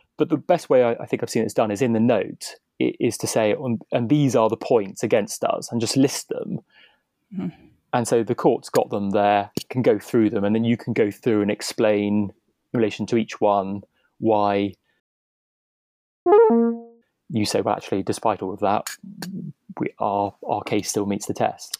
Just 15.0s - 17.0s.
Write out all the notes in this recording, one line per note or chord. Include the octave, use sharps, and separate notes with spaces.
F4
G#4
A#4
A4
A#3